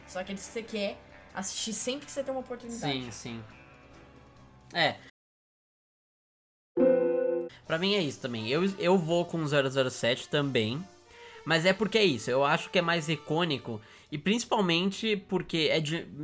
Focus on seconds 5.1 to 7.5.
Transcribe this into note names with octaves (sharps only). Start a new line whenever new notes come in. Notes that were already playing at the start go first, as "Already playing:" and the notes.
F3 C4 B4